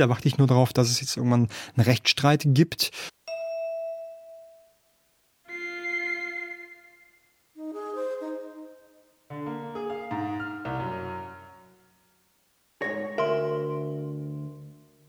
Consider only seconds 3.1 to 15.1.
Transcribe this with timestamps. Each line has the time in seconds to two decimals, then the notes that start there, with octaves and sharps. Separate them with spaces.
3.28 E5
5.48 F4 C7
7.56 D#4
7.73 G#4
7.95 C5
8.21 D#4
9.30 D3
9.46 A#3
9.75 G#4
9.90 F5
10.11 G#2
10.40 F6
10.65 C2
10.80 F#2
12.82 G#2 C#5 A#6
13.18 D2 A#4 E5 C6